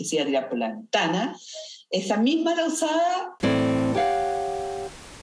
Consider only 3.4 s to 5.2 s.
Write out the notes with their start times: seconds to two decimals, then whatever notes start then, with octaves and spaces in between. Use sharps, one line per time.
3.43 A2 E3 C4 D5
3.94 G4 C#5 F5 F#5